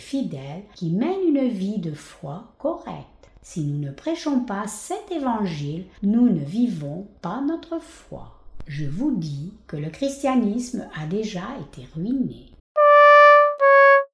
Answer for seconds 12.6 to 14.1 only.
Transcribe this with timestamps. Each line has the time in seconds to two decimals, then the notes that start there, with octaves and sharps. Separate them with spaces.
12.79 D5
13.62 C#5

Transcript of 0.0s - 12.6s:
fidèles qui mènent une vie de foi correcte? Si nous ne prêchons pas cet évangile, nous ne vivons pas notre foi. Je vous dis que le christianisme a déjà été ruiné.